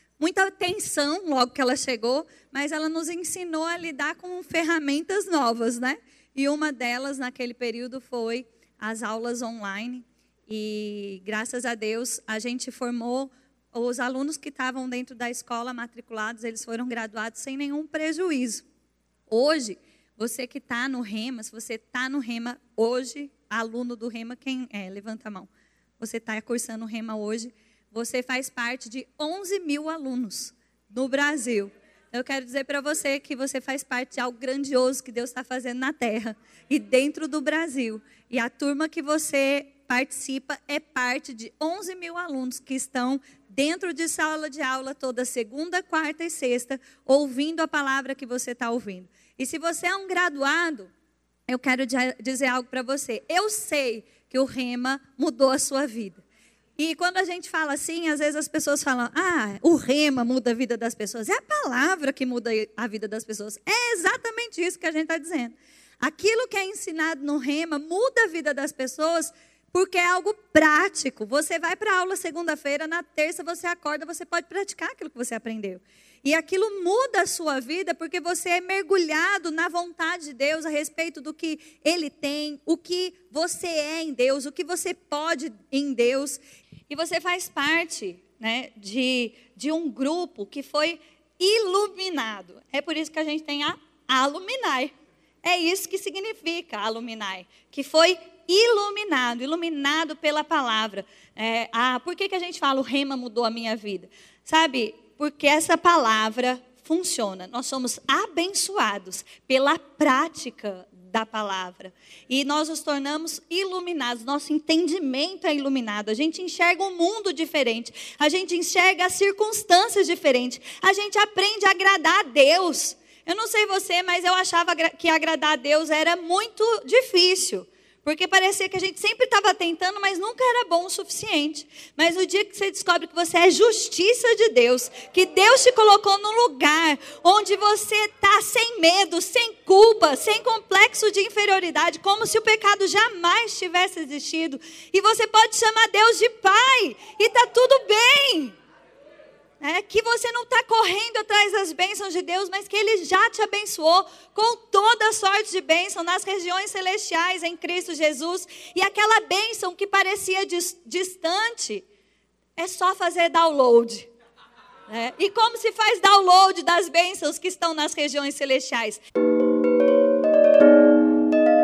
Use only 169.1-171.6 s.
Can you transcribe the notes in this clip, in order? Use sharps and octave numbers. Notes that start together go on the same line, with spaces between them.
A#3 D#4 G4 B4
C5
B4
C#5
C5
D#5
D5
C#5
D5
B3 D#4 G#4
D#5
F5